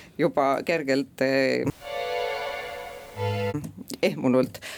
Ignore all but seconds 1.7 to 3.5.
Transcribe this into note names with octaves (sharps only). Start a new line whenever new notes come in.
A4 B4 C#5 D5 F5 F#5
G#2 A4 B4 F5